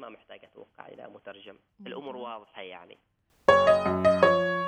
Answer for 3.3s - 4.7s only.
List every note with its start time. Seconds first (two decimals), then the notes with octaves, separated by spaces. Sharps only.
3.48 F#1 C#5
3.67 D#5
3.86 F#2
4.05 D#5
4.23 F3 C#5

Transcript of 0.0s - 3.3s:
ما محتاج أتوقع إلى مترجم مم. الأمور واضحة يعني